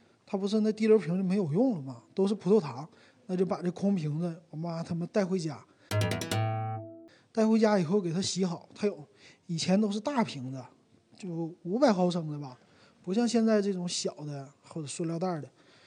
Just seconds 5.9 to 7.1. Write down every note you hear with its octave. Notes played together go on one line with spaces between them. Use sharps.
G#2
F2
E2
E3
A2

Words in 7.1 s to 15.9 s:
带回家以后给它洗好。它有以前都是大瓶子，就五百毫升的吧，不像现在这种小的或者塑料袋的。